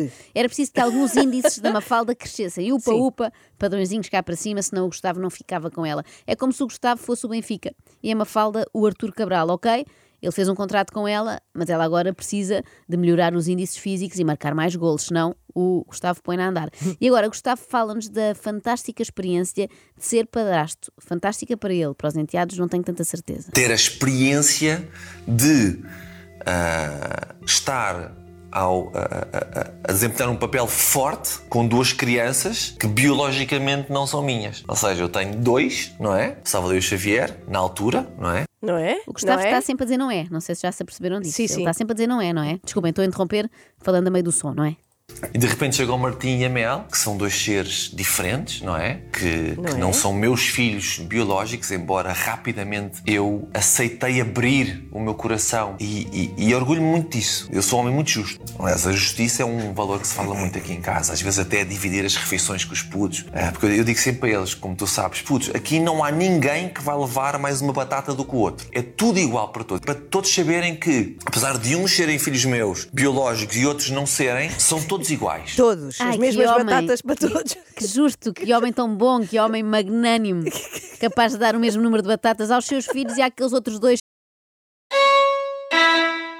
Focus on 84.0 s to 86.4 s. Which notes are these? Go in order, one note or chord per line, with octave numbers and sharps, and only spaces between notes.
C#5
E4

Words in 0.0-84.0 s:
ênfase. Era preciso que alguns índices da Mafalda crescessem. Upa, Sim. upa, padrõezinhos cá para cima, senão o Gustavo não ficava com ela. É como se o Gustavo fosse o Benfica e a Mafalda o Arthur Cabral, ok? Ele fez um contrato com ela, mas ela agora precisa de melhorar os índices físicos e marcar mais golos, senão o Gustavo põe a andar. E agora, Gustavo fala-nos da fantástica experiência de ser padrasto. Fantástica para ele, para os enteados não tenho tanta certeza. ter a experiência de ah, estar ao, a, a- a- desempenhar um papel forte com duas crianças que biologicamente não são minhas. Ou seja, eu tenho dois, não é? Salvador e Xavier, na altura, não é? Não é? O Gustavo Não é? está sempre a dizer não é. Não sei se já se aperceberam disso. Sim, Ele sim. está sempre a dizer não é, não é? Desculpem, estou a interromper falando a meio do som, não é? E de repente chegou o Martim e a Mel, que são dois seres diferentes, não é? Que não, que é? não são meus filhos biológicos, embora rapidamente eu aceitei abrir o meu coração e, e, e orgulho-me muito disso. Eu sou um homem muito justo. Aliás, a justiça é um valor que se fala muito aqui em casa, às vezes até dividir as refeições com os putos. Ah, Porque eu digo sempre a eles, como tu sabes, putos, aqui não há ninguém que vai levar mais uma batata do que o outro. É tudo igual para todos. Para todos saberem que, apesar de uns serem filhos meus biológicos e outros não serem, são todos iguais. Todos. Ai, as mesmas homem. batatas para todos. Que justo, que homem tão bom, que homem magnânimo, capaz de dar o mesmo número de batatas aos seus filhos e àqueles outros dois